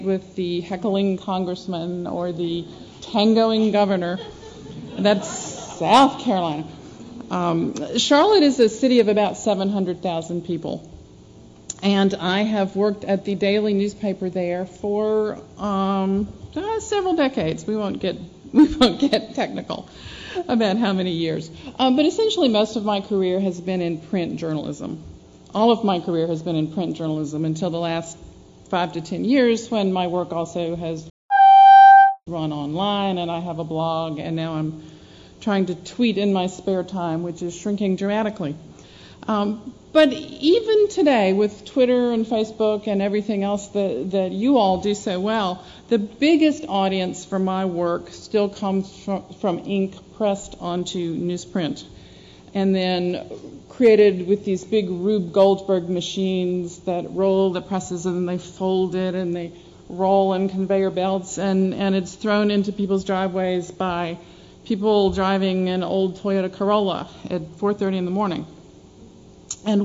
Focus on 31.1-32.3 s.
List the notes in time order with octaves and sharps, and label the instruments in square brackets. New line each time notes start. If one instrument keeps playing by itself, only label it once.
[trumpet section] G5